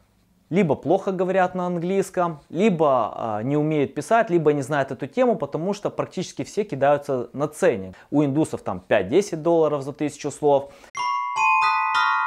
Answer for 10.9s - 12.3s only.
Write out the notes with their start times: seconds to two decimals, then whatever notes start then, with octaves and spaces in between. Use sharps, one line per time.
10.95 B5 C#6 C7
11.36 A5 C6 D#7
11.61 A#5 D#6 F#6 B6
11.95 B5 C#6 D#6 F6 F#6 A#6